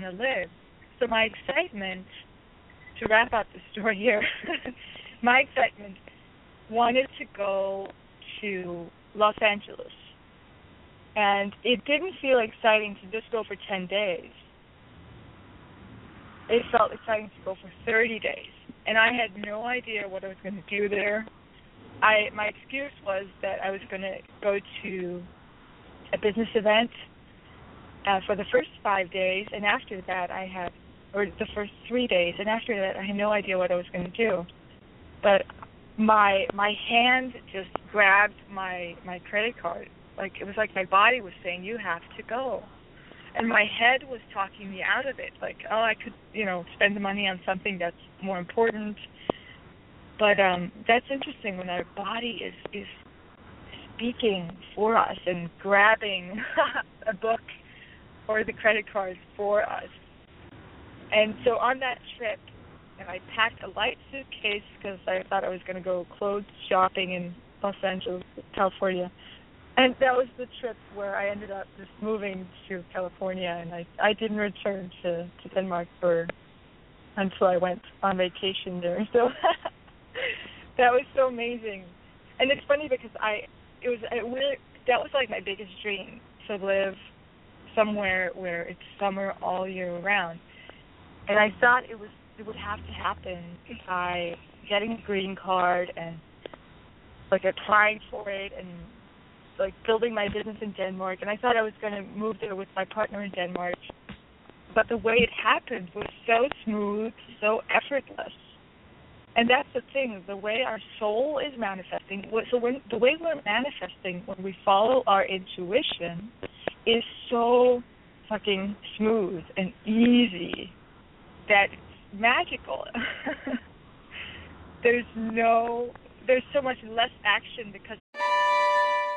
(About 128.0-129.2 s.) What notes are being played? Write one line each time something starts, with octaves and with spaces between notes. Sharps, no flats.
D5 B5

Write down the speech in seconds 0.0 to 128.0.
to live. So my excitement, to wrap up the story here, my excitement wanted to go to Los Angeles and it didn't feel exciting to just go for 10 days. It felt exciting to go for 30 days, and I had no idea what I was going to do there. I my excuse was that I was going to go to a business event uh, for the first five days, and after that I had, or the first three days, and after that I had no idea what I was going to do. But my my hand just grabbed my my credit card like it was like my body was saying you have to go. And my head was talking me out of it like oh i could you know spend the money on something that's more important. But um that's interesting when our body is is speaking for us and grabbing a book or the credit card for us. And so on that trip and i packed a light suitcase because i thought i was going to go clothes shopping in los angeles california and that was the trip where I ended up just moving to California, and I I didn't return to to Denmark for until I went on vacation there. So that was so amazing, and it's funny because I it was it really that was like my biggest dream to live somewhere where it's summer all year round, and I thought it was it would have to happen by getting a green card and like applying for it and like building my business in Denmark, and I thought I was going to move there with my partner in Denmark. But the way it happened was so smooth, so effortless. And that's the thing, the way our soul is manifesting. So when the way we're manifesting when we follow our intuition is so fucking smooth and easy that it's magical. There's no there's so much less action because